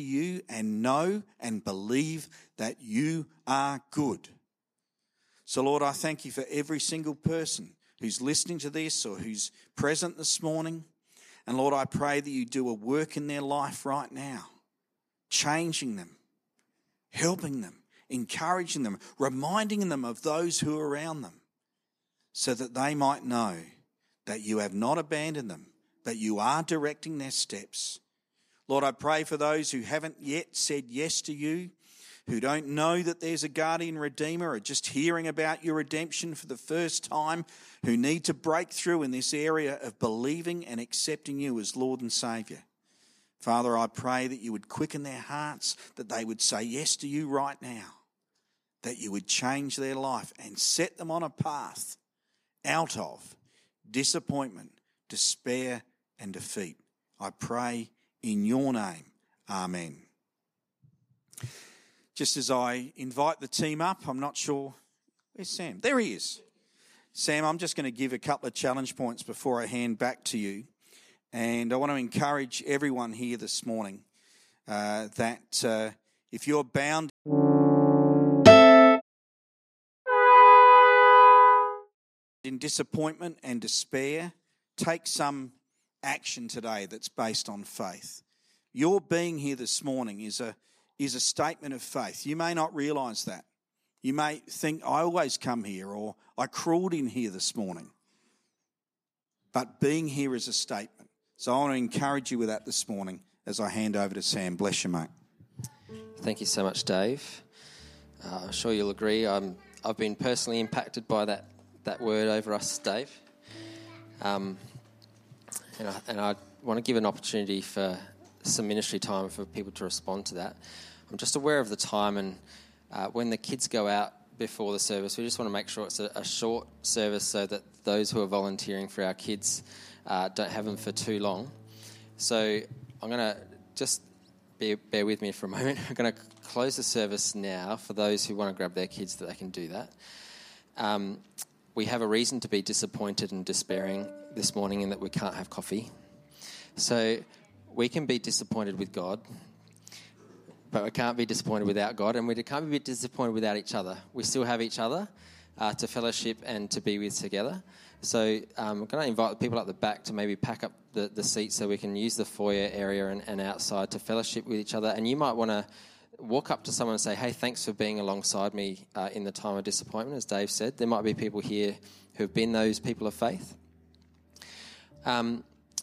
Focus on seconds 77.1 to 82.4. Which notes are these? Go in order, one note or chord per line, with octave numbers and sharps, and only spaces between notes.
D3 F3 C#4
C4 A4 E5
G#4 B4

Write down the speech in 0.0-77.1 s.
you and know and believe that you are good. So Lord, I thank you for every single person who's listening to this or who's present this morning. And Lord, I pray that you do a work in their life right now, changing them, helping them, encouraging them, reminding them of those who are around them, so that they might know that you have not abandoned them, but you are directing their steps. Lord, I pray for those who haven't yet said yes to you, who don't know that there's a guardian redeemer or just hearing about your redemption for the first time, who need to break through in this area of believing and accepting you as Lord and Saviour. Father, I pray that you would quicken their hearts, that they would say yes to you right now, that you would change their life and set them on a path out of disappointment, despair, and defeat. I pray in your name. Amen. Just as I invite the team up, I'm not sure. Where's Sam? There he is. Sam, I'm just going to give a couple of challenge points before I hand back to you. And I want to encourage everyone here this morning uh, that uh, if you're bound